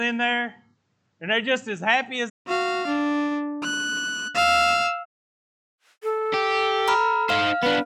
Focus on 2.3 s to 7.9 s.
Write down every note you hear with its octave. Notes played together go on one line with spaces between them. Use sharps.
F#4 F5
D4
F#6
F5 E6
A4
G4
A#5 B5 F6
D#4 C5 F5 F6
B3 D4 B4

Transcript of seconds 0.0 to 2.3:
in there and they're just as happy as